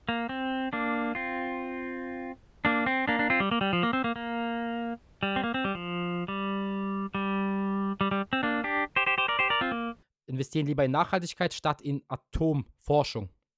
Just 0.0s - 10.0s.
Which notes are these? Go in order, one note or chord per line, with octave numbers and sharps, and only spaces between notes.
A#3
C4
A#3 D4
C4 F4
A#3 D4
C4
A#3 D4
D4
C4 F4
G3
A#3
G3
F3
A#3
C4
A#3
A#3
G3
C4
A#3
C4
G3
F3
G3
G3
G3
G3
C4
A#3 D4
D4 G4
G4 C5
G4 C5
G4 C5
A#4 D5
G4 C5
A#4 D5
C4 F4
A#3